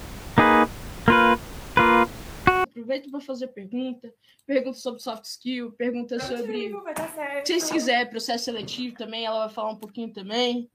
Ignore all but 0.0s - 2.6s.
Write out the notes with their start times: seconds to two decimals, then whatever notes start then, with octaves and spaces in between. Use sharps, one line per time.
0.38 A#3 D#4 G#4 B4
1.08 A#3 F4 B4
1.77 A#3 F4 B4
2.47 F#4